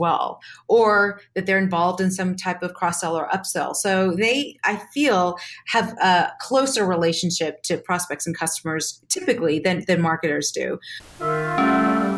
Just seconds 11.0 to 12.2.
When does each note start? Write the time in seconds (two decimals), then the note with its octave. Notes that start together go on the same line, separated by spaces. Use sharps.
11.21 D#3 F4 E5
11.58 G3 A3 C#4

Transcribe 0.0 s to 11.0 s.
well, or that they're involved in some type of cross sell or upsell. So they, I feel, have a closer relationship to prospects and customers typically than than marketers do.